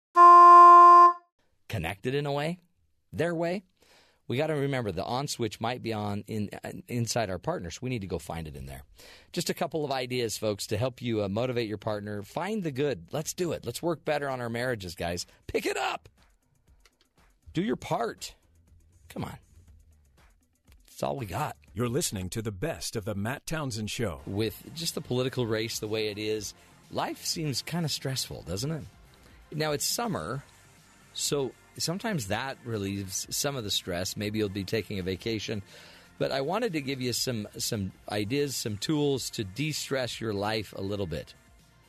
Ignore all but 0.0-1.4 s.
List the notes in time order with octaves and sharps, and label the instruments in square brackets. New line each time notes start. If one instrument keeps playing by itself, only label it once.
[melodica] F4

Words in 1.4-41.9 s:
connected in a way, their way. We got to remember the on switch might be on in inside our partners. We need to go find it in there. Just a couple of ideas, folks, to help you uh, motivate your partner. Find the good. Let's do it. Let's work better on our marriages, guys. Pick it up. Do your part. Come on. That's all we got. You're listening to the best of the Matt Townsend Show. With just the political race the way it is, life seems kind of stressful, doesn't it? Now it's summer, so sometimes that relieves some of the stress. Maybe you'll be taking a vacation. But I wanted to give you some some ideas, some tools to de-stress your life a little bit.